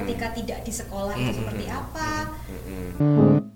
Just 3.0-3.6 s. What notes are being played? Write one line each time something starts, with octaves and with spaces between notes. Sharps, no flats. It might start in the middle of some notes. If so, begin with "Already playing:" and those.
Already playing: D3
A2 G#3 C4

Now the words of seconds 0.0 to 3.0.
ketika tidak di sekolah itu seperti apa. Mm-mm.